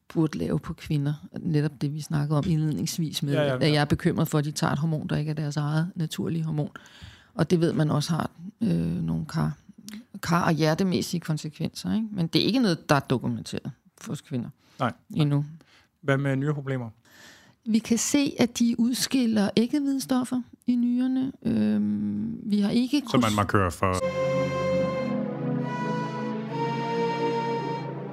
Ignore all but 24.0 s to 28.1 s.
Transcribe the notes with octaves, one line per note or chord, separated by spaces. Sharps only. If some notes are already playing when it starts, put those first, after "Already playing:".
Already playing: F2 C#3 F#3 C5
C#3 E3 G#3 B3
C#3 E3 A3 B4
C#3 F3 A#3 D4 A#4
C#3 E3 G3